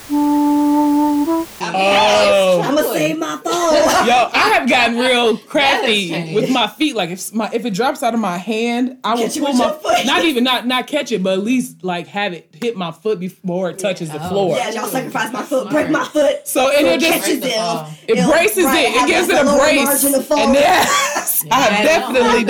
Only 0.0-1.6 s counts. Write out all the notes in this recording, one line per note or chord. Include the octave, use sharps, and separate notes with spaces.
D4
E4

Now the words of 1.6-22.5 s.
I'm, Oh. I'm gonna save my phone. Yo, I have gotten real crafty with my feet. Like if my if it drops out of my hand, I will pull my foot. not even not not catch it, but at least like have it hit my foot before it touches the Oh. floor. yeah, y'all sacrifice my foot, break my foot. So and it Catch just it the it It'll- braces right, it. It gives it a brace. margin of fall. And yes, I have definitely know.